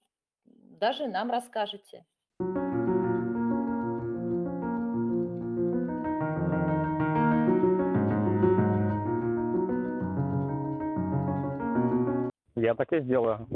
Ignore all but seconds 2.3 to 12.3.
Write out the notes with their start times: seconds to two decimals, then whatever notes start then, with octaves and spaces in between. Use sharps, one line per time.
2.40 F#3
2.56 C#4
2.72 A#2
2.87 F#3
3.03 A#2
3.19 A#2
3.35 A#3
3.51 C#4
3.67 A#3
3.82 A#2
3.98 A#2
4.14 F3
4.30 F3
4.46 C#4
4.62 A#3
4.77 A#3
4.94 A#2
5.09 F3
5.25 A#2
5.41 A#2
5.57 F3
5.73 B3
5.88 D#4
6.04 D#4
6.20 D#3
6.36 F2
6.52 D#3
6.68 D#4
6.84 D#4
7.00 D#3
7.15 A#3
7.31 D#4
7.47 F#3
7.63 F#3
7.79 C#4
7.95 G#2
8.11 G#2
8.26 F#3
8.42 F#3
8.58 G#2
8.74 D#4
8.90 D#4
9.05 A#2
9.21 A#2
9.37 D#4
9.54 F#3
9.69 B3
9.85 D#4
10.01 F#2
10.17 C#3
10.32 C#3
10.48 D#4
10.64 D#4
10.80 D#4
10.96 F#2
11.12 C#3
11.28 C#4
11.44 C#4
11.60 A#3
11.75 B2
11.91 B2
12.07 C#4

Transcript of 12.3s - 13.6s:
Я так и сделаю.